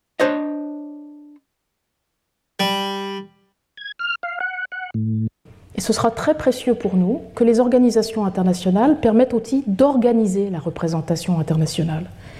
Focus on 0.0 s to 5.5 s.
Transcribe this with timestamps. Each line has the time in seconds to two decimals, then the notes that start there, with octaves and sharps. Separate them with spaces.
0.20 D4 C5 C#5 D#5
2.60 G3
3.77 G#6
3.99 F6
4.23 F5
4.40 F#5
4.72 F#5
4.94 A2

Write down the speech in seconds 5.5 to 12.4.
et ce sera très précieux pour nous, que les organisations internationales permettent aussi d'organiser la représentation internationale,